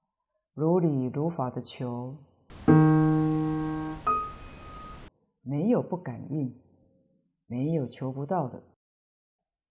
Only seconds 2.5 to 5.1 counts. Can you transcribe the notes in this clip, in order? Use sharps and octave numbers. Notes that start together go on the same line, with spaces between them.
D#3
D#6